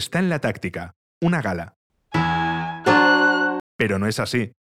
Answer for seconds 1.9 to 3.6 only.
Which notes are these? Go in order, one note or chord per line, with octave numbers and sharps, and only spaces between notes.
E2 E4 G#5
F#3 D4 F4 F#4 C5 F#6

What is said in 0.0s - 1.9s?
está en la táctica, una gala.